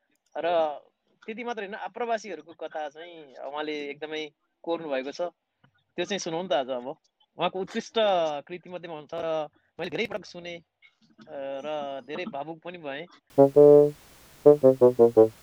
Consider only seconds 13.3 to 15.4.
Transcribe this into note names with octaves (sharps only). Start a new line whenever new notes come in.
C#3
D3
D3
C3
B2
A#2
A2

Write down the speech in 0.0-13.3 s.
र त्यति मात्र होइन आप्रवासीहरूको कथा चाहिँ उहाँले एकदमै कोर्नु भएको छ। त्यो चाहिँ सुनौँ त आज अब। उहाँको उत्कृष्ट कृतिमध्येमा हुन्छ र मैले धेरै पटक सुने र धेरै भावुक पनि भएँ।